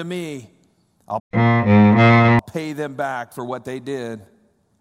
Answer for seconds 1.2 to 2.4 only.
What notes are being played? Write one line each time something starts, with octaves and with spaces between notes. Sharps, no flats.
A#2
G#2
A#2